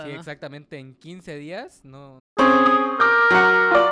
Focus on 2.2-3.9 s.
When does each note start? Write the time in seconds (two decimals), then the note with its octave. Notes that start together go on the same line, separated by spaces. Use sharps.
2.39 C4 C#4 G#4
2.66 D#6
3.00 A#4 D6 G6
3.31 F#3 F#5
3.71 F4 D5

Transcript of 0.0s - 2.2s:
sí, no? exactamente. En 15 días no,